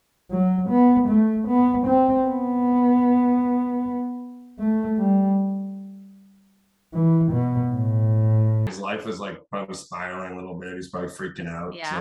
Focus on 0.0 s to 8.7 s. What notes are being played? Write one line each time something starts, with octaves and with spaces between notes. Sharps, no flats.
F#3
B3
A3
B3
C4
B3
A3
G3
E3
B2
A2